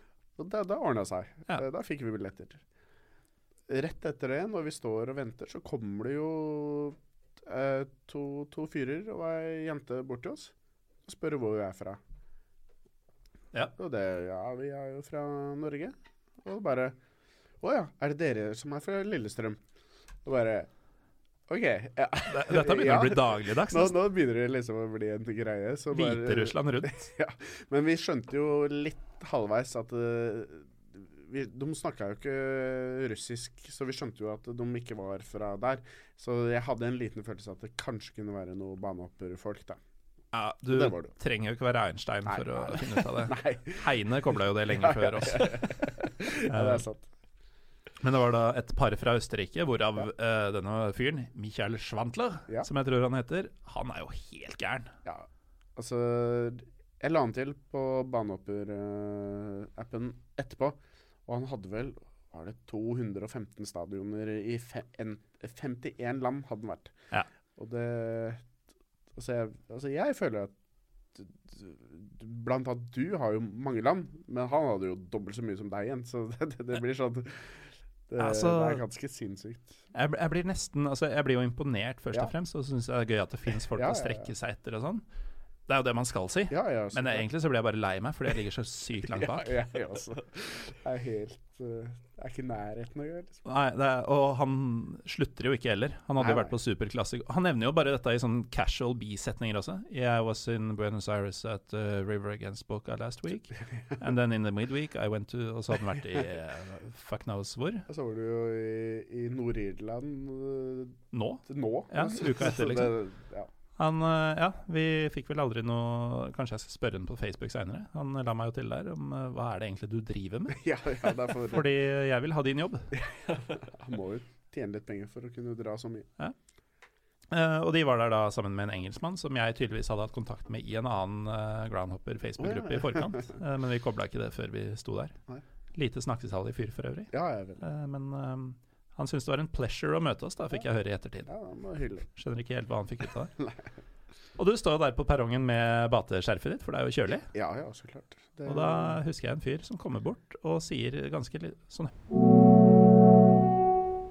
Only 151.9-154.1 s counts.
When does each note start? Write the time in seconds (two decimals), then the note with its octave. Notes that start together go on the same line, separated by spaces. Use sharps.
152.11 B2 F#3 A3 F#4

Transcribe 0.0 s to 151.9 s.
Og da, da ordna seg. Ja. Eh, Da fikk vi billetter. Rett etter det, når vi står og venter, så kommer det jo eh, to, to fyrer og ei jente bort til oss og spør hvor vi er fra. Ja. Og det Ja, vi er jo fra Norge. Og bare Å ja, er det dere som er fra Lillestrøm? Og bare OK. Ja. Dette begynner Ja. å bli dagligdags. Nå, nå begynner det liksom å bli en greie. Så Hviterussland rundt. ja, men vi skjønte jo litt halvveis at eh, vi, De snakka jo ikke russisk, så vi skjønte jo at de ikke var fra der. Så jeg hadde en liten følelse at det kanskje kunne være noe banehopperfolk, da. Ja, du Det det. trenger jo ikke være Einstein Nei, for å finne ut av det. Heine kobla jo det lenge før oss. ja, det er sant. Men det var da et par fra Østerrike, hvorav eh, denne fyren, Michael Schwantler, Ja. som jeg tror han heter, han er jo helt gæren. Ja, altså Jeg la han til på banehopper-appen etterpå, og han hadde vel var det 215 stadioner i fe, en, 51 land hadde han vært. Ja. Og det altså jeg, altså jeg føler at Blant annet du har jo mange land, men han hadde jo dobbelt så mye som deg igjen. Så det, det, det blir sånn det, Altså- det er ganske sinnssykt. Jeg, jeg blir nesten Altså, jeg blir jo imponert, først Ja. og fremst, og så syns det er gøy at det fins folk Ja, ja, å strekke seg etter og sånn. Det er jo det man skal si. Ja, ja, så- Men egentlig så blir jeg bare lei meg, fordi jeg ligger så sykt langt bak. Ja, jeg også. Jeg er helt uh, er ikke nærheten engang. Liksom. Nei, det er, og han slutter jo ikke heller. Han hadde jo vært på superklasse. Han nevner jo bare dette i sånn casual bisetninger også. Yeah, I was in Buenos Aires at uh, River Against Boca last week. And then in the midweek I went to Og så hadde han vært i uh, fuck knows hvor. Og så var du jo i, i Nord-Irland uh, Nå. nå. Ja, uka etter, liksom. det- ja. Han, uh, ja, vi fikk vel aldri noe Kanskje jeg skal spørre ham på Facebook seinere. Han la meg jo til der om uh, hva er det egentlig du driver med? Ja, ja, derfor Fordi jeg vil ha din jobb. Han må jo tjene litt penger for å kunne dra så mye. Eh, og de var der da sammen med en engelskmann som jeg tydeligvis hadde hatt kontakt med i en annen uh, groundhopper Facebook-gruppe oh, ja. i forkant, Uh, men vi kobla ikke det før vi sto der. Nei. Lite snakkesalig fyr for øvrig, Ja, jeg vil. Eh, men eh, han syntes det var en pleasure å møte oss, da fikk jeg høre i ettertid. Ja, det var hyggelig. Skjønner ikke helt hva han fikk ut av det. Og du står der på perrongen med bateskjerfet ditt, for det er jo kjølig. Ja, ja, så klart. Det, Og da husker jeg en fyr som kommer bort og sier ganske litt, sånn